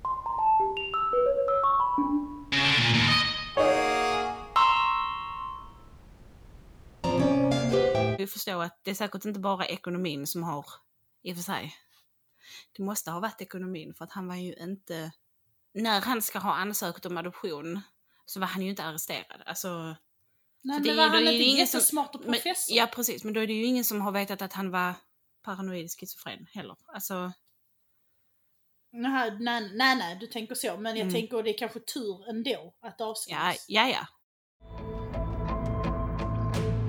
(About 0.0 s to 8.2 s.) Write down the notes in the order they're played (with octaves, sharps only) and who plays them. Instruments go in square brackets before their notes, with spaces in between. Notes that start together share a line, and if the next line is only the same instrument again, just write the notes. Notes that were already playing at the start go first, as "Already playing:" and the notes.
[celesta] C6
A#5
A5
G4
F7
E6
B4
C#5
E6
C#6
B5
D4
[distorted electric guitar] C#3
D3
A#2
D#2
D#5
[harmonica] A#3 F#4 G#4 [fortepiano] D#4 C#5
[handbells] A#5 C6 C#6 E6
[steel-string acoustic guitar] G#2 F3 C4 C#4 D5 A#5
C3 C#4 D5
C3 A#3 E5 F5
G4 B4 C5 F#5
A2 E5 G5